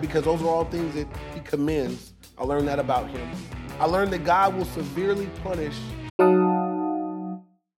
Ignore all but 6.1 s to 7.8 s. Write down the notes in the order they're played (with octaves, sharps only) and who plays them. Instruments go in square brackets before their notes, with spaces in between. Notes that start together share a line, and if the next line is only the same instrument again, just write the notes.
[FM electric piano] F#3 D#4 F5 F#5 A5 D#6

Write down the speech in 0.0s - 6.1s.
Because those are all things that he commends. I learned that about him. I learned that God will severely punish